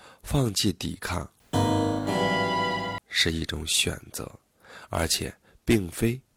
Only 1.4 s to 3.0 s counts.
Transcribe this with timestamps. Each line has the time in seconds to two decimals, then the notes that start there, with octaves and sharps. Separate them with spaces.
1.53 G#1 A#3 D#4 B4
2.07 G2 E3 F#3 F5 B5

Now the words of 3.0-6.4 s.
是一种选择，而且并非